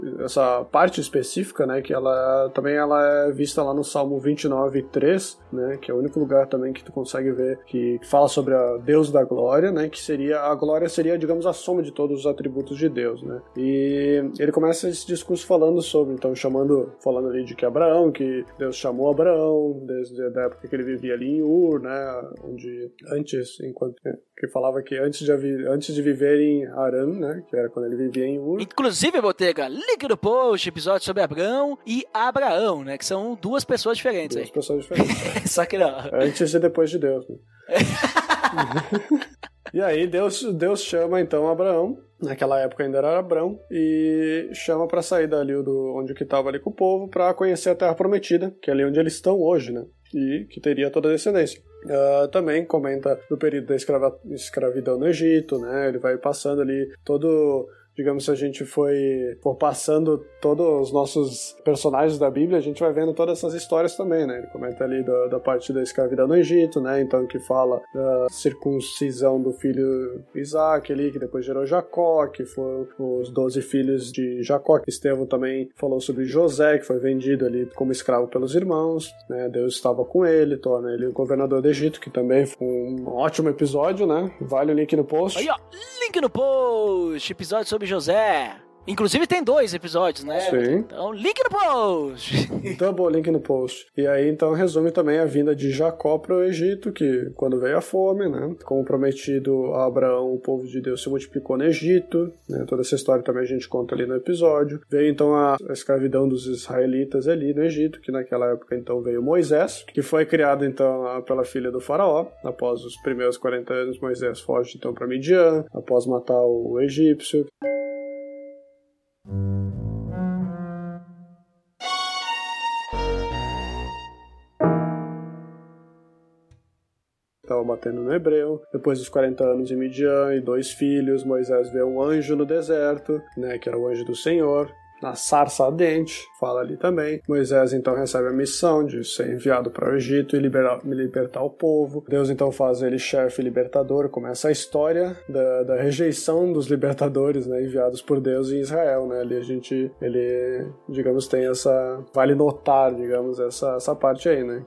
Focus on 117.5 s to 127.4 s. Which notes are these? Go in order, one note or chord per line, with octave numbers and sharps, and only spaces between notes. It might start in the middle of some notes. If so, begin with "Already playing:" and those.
D4 C#5 C7
G2
A1
F#3
F3
F#5 C#6
A#5
F#1 A#4
B1 A#5
E3 A#3 D#4